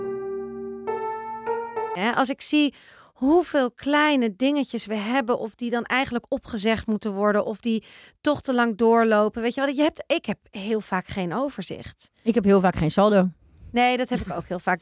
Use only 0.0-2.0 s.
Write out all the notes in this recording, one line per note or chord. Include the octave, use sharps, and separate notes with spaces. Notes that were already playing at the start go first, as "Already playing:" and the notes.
Already playing: C2 A#2 G4
A4
A#4
A4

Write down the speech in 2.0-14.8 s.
Hè? Als ik zie hoeveel kleine dingetjes we hebben, of die dan eigenlijk opgezegd moeten worden, of die toch te lang doorlopen. Weet je wat? Je hebt, ik heb heel vaak geen overzicht. ik heb heel vaak geen saldo. Nee, dat heb ik ook heel vaak.